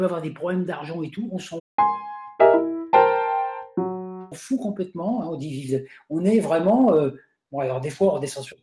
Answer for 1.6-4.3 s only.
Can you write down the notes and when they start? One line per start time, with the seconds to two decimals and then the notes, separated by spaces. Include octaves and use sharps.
1.78 G#5 C6
2.39 G4 A#4 D#5 E5 G#5
2.54 E4
2.93 A#4 C5 G5 A5
3.77 F#3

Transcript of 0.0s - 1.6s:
avoir des problèmes d'argent et tout, on s'en